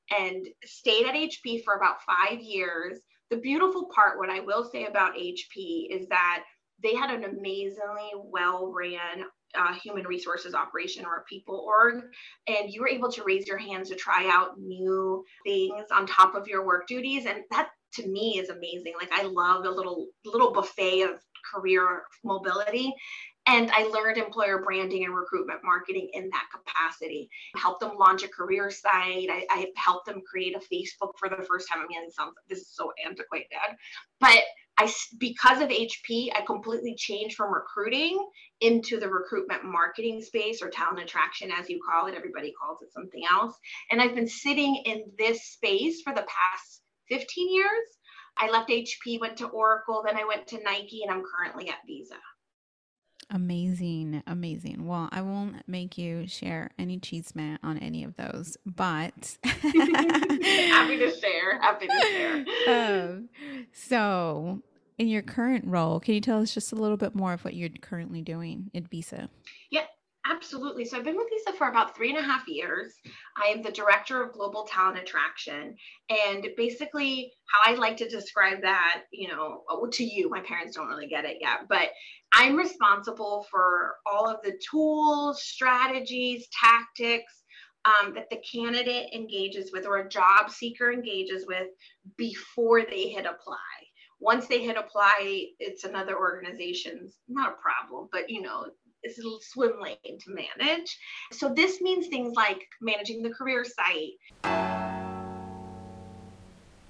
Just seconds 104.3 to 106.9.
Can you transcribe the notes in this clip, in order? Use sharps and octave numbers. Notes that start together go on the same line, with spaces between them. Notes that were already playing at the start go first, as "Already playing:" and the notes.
F#2 A2 F#3 A5